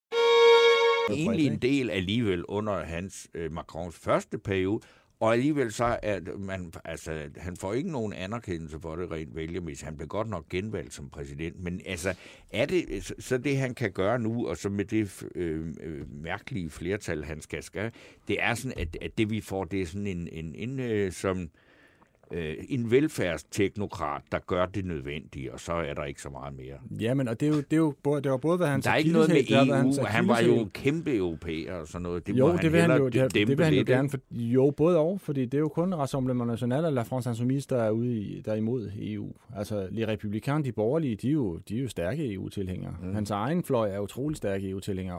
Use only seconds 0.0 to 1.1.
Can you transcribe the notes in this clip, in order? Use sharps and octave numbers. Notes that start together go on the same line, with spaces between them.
A#4 C#5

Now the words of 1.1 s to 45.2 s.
noget egentlig en del alligevel under hans øh, Macrons første periode, og alligevel så at man, altså, han får ikke nogen anerkendelse for det rent vælgermæssigt. Han blev godt nok genvalgt som præsident, men altså, er det så- det, han kan gøre nu, og så med det øh, øh, mærkelige flertal, han skal skal, det er sådan, at, at det vi får, det er sådan en, en, en øh, som øh, en velfærdsteknokrat, der gør det nødvendige, og så er der ikke så meget mere. Jamen, og det, er jo, det, er jo både, det var både, hvad han Der er ikke noget med EU, han var jo en kæmpe europæer og sådan noget. Det jo, det vil han jo, det, det vil han jo gerne, for, jo, både og, fordi det er jo kun Rassemblement National og La France Insoumise, der er ude i, der er imod EU. Altså, Les Républicains, de borgerlige, de er jo, de er jo stærke EU-tilhængere. Mm. Hans egen fløj er utrolig stærke EU-tilhængere.